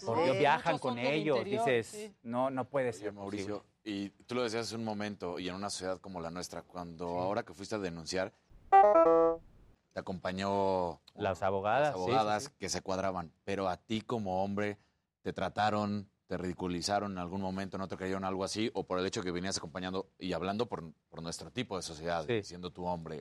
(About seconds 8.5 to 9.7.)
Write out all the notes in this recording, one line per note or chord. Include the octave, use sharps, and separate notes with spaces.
G4
G#3
E4
E3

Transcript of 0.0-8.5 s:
Por ¿no? Dios, viajan con ellos. interior, dices, sí. no, no puede ser. Mauricio, y tú lo decías hace un momento, y en una sociedad como la nuestra, cuando ahora que fuiste a denunciar,